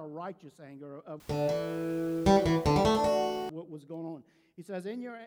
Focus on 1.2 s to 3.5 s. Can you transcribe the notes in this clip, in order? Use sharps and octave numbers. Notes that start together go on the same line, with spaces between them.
D3
E3
G3
F#3
E3
D3
G3
A3
D4
F#4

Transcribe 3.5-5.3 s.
what was going on. He says, In your